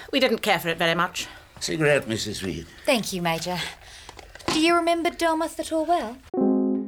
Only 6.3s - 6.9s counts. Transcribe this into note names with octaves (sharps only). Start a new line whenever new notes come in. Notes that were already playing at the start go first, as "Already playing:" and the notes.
G#3 C4 F#4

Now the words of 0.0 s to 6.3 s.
We didn't care for it very much. Cigarette, Mrs. Reed. Thank you, Major. Do you remember Dillmouth at all well?